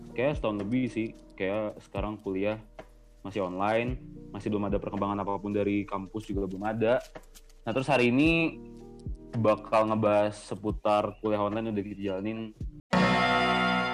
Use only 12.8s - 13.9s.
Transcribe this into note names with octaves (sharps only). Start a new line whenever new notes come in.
B1 B3 F5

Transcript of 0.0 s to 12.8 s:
Kayak setahun lebih sih. Kayak sekarang kuliah masih online, masih belum ada perkembangan apa pun dari kampus juga belum ada. Nah terus hari ini bakal ngebahas seputar kuliah online yang udah dijalanin